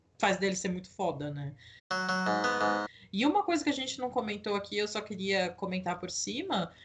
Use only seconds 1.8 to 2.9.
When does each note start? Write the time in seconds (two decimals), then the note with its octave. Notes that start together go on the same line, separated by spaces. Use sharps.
1.91 F#3
2.09 F#3
2.27 G#2
2.44 B3
2.61 G#2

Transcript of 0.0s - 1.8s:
faz dele ser muito foda, né?